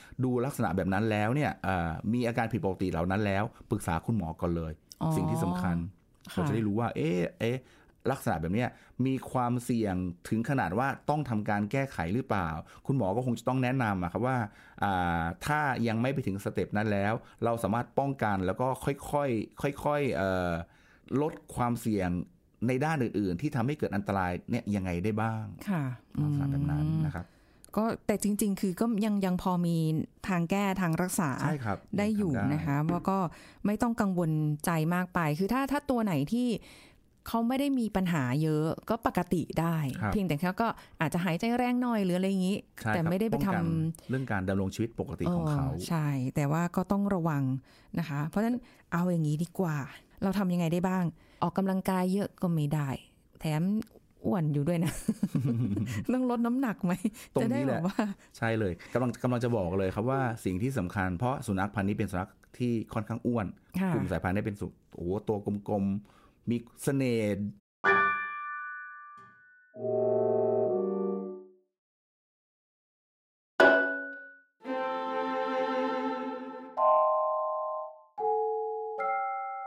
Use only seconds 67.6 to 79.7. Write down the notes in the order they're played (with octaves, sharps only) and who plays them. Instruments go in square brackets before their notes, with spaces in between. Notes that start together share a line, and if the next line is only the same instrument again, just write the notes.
[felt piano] D6 F#6 G#6 A6 D7
[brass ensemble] A#2 A3 C4 F#4 G4 D#5
G3 A#3 D4 F#4
[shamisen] C#4 B4 E5 [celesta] F#6
[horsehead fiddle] C4 A4
[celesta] D#5 E5 F#5 G5 A5 C6
A4 F#5 G#5
C#5 G5 E6 F6 C7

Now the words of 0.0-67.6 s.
ดูลักษณะแบบนั้นแล้วเนี่ยเอ่อมีอาการผิดปกติเหล่านั้นแล้ว ปรึกษาคุณหมอก่อนเลยอ๋อสิ่งที่สำคัญค่ะเราจะได้รู้ว่า เอ๊ะเอ๊ะลักษณะแบบเนี้ยมีความเสี่ยงถึงขนาดว่าต้องทำการแก้ไขหรือเปล่าคุณหมอก็คงจะต้องแนะนำอะครับว่าอ่าถ้ายังไม่ไปถึงสเต็ปนั้นแล้วเราสามารถป้องกันแล้วก็ค่อยๆค่อยๆเอ่อลดความเสี่ยงในด้านอื่น ๆ ที่ทำให้เกิดอันตรายเนี่ยยังไงได้บ้างค่ะอืลักมษณะแบบนั้นนะครับก็แต่จริง ๆ คือก็ยังยังพอมีทางแก้ทางรักษาใช่ครับได้อยู่ทำได้นะคะว่าก็ไม่ต้องกังวลใจมากไป คือถ้าถ้าตัวไหนที่เขาไม่ได้มีปัญหาเยอะก็ปกติได้ครับเพียงแต่แค่ก็อาจจะหายใจแรงหน่อยหรืออะไรอย่างนี้ใช่แต่ครับไม่ได้ไปป้องทำกันเรื่องการดำรงชีวิตปกติของเขา ใช่ แต่ว่าก็ต้องระวังนะคะ เพราะฉะนั้นเอาอย่างนี้ดีกว่าเราทำยังไงได้บ้างออกกำลังกายเยอะก็ไม่ได้แถมอ้วนอยู่ด้วยนะต้องลดน้ำหนักไหมตรงจะได้นี้แหแบละบว่าใช่เลยกำลังกำลังจะบอกเลยครับว่าสิ่งที่สำคัญเพราะสุนัขพันธุ์นี้เป็นสุนัขที่ค่อนข้างอ้วนค่ะกลุ่มสายพันธุ์นี้เป็นสุโอ้โหตัวกลมๆ มีเสน่ห์